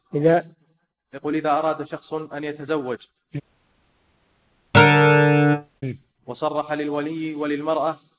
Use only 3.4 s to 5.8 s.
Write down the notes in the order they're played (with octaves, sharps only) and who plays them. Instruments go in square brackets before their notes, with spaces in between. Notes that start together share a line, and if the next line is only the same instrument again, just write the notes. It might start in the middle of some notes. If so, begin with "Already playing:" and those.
[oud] D3 A#4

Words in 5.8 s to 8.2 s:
وصرح للولي وللمرأة